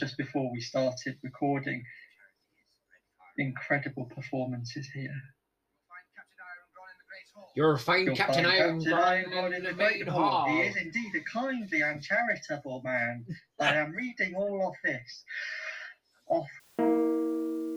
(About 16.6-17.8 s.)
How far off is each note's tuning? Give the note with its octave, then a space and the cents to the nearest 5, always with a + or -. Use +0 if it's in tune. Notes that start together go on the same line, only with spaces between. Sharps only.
A#3 +10 E4 -35